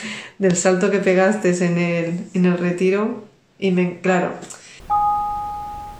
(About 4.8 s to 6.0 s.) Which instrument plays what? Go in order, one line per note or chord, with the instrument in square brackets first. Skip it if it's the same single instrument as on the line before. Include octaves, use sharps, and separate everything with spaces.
[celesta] G#5 D#6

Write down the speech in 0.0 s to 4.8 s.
del salto que pegaste en el, en el retiro, y me, claro,